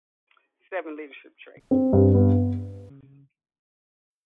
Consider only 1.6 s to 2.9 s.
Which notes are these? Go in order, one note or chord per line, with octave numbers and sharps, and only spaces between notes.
C4
G2
B3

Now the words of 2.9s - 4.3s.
Mhm.